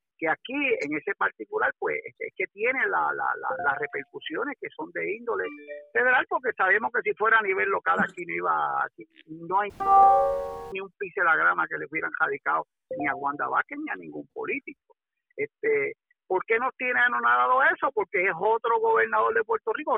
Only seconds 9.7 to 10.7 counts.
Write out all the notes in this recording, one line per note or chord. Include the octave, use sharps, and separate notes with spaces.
G4
A#4
F#5
C5
C#5